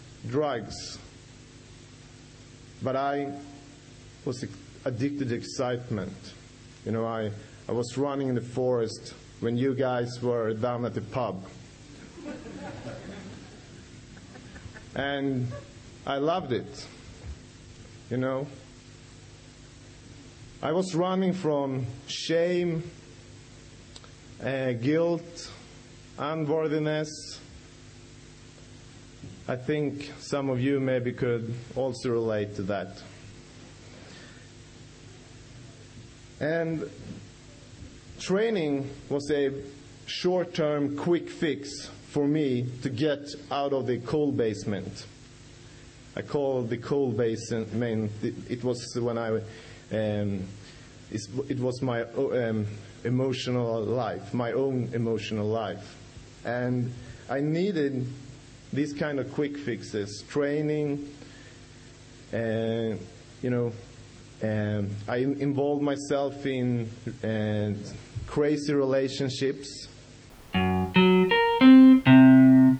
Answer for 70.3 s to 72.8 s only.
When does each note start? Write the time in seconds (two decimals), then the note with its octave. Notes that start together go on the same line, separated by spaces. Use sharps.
70.54 F#2
70.96 F#3
71.31 A#4
71.61 C4
72.07 C3